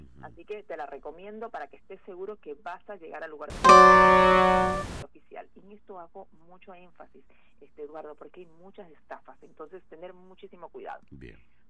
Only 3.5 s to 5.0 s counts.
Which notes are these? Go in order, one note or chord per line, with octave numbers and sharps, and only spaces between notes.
F#3 C5 D5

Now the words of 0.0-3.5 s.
Así que te la recomiendo para que estés seguro que vas a llegar al lugar